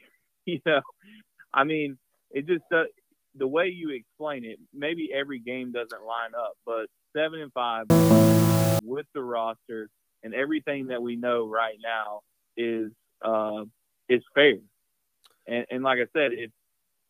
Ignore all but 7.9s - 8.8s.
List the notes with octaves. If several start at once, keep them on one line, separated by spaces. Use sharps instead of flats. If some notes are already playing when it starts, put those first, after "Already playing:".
Already playing: A2 E3
A2